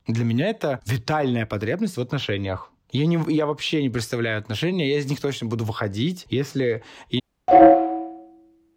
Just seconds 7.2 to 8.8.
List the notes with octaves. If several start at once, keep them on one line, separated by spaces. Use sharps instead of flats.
E4 C#5 F5 F#5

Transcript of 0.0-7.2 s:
Для меня это витальная потребность в отношениях. Я, не, я вообще не представляю отношения, я из них точно буду выходить, если я